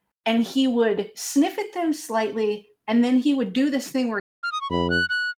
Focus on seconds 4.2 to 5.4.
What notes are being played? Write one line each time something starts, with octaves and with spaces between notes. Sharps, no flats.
F6
D#6
C#6
F2 B5
F#6
F#6